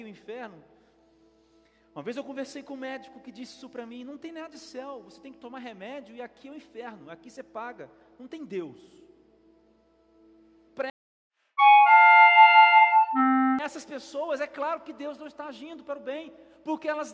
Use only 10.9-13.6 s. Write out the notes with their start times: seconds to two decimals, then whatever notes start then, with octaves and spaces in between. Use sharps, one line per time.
11.59 G#5 C#6
11.86 F5 A5
13.15 C4